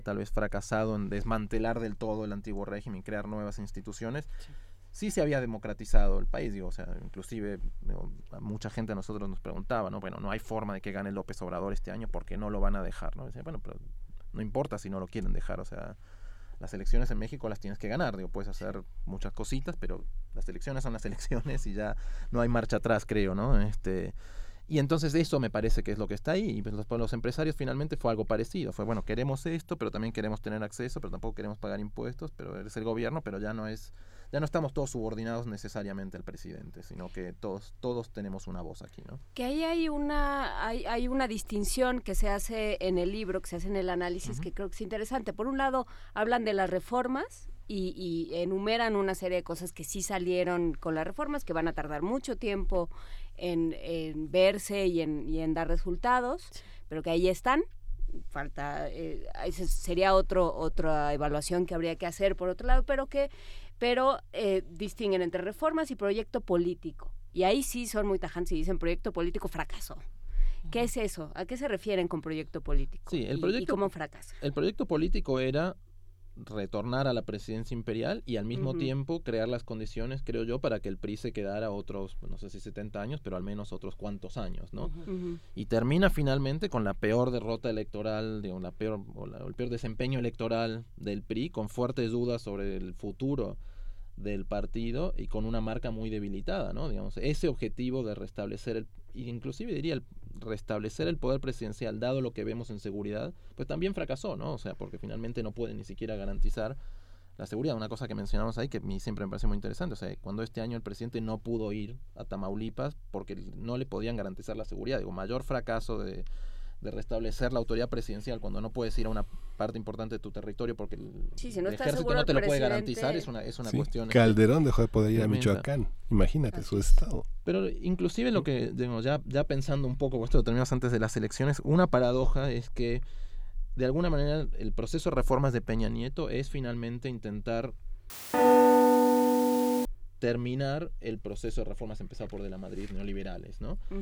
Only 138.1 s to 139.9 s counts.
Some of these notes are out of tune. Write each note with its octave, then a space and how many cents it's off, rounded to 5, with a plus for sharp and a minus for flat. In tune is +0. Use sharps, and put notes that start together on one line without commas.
B3 +0 D4 +0 A5 +25